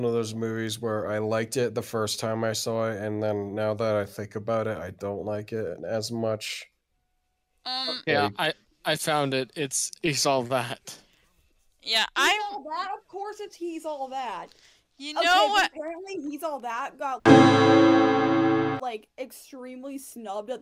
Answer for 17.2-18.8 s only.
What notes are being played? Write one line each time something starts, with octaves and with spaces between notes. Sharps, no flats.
A2 C#3 C4